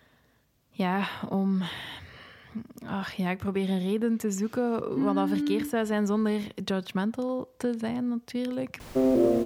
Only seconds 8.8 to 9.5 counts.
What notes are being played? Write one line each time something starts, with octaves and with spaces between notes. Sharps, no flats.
C3
A#2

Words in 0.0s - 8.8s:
ja, om. Ach ja, ik probeer een reden te zoeken wat dat mm. verkeerd zou zijn zonder judgmental te zijn, natuurlijk.